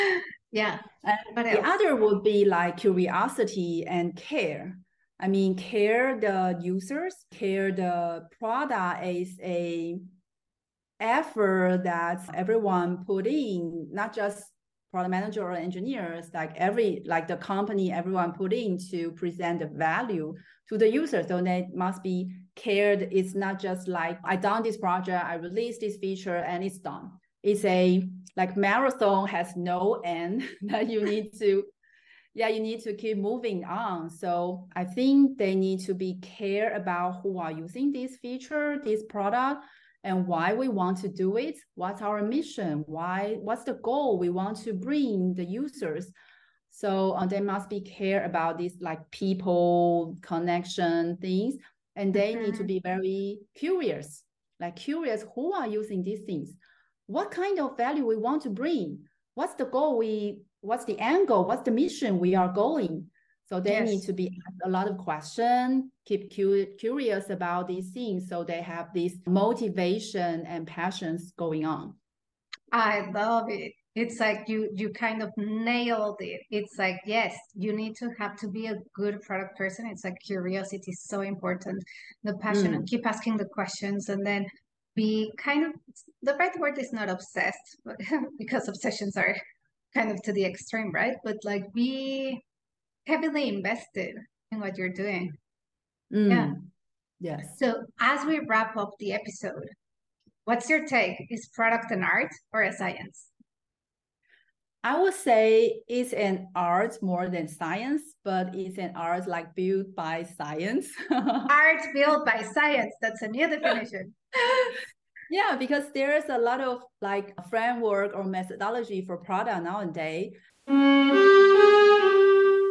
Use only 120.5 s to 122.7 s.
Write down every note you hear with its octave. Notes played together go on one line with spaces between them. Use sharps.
C#4
G4
G#4
G4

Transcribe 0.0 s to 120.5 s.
yeah. And the other would be like curiosity and care. I mean, care the users, care the product is a effort that everyone put in, not just product manager or engineers, like every like the company, everyone put in to present the value to the user. So they must be cared. It's not just like I done this project, I released this feature, and it's done. It's a like marathon has no end. That you need to yeah you need to keep moving on. So i think they need to be care about who are using this feature this product and why we want to do it. What's our mission? Why what's the goal we want to bring the users? So uh, they must be care about these like people connection things and they mm-hmm. need to mm-hmm. be very curious like curious who are using these things what kind of value we want to bring what's the goal we what's the angle what's the mission we are going so they yes. need to be asked a lot of questions keep cu- curious about these things so they have this motivation and passions going on i love it it's like you you kind of nailed it. It's like yes you need to have to be a good product person. It's like curiosity is so important. The passion mm. keep asking the questions and then be kind of the right word is not obsessed but because obsessions are kind of to the extreme right? But like be heavily invested in what you're doing. Mm. yeah. Yes. So as we wrap up the episode what's your take? Is product an art or a science I would say it's an art more than science, but it's an art like built by science. art built by science. That's a new definition. yeah, because there's a lot of like framework or methodology for product nowadays,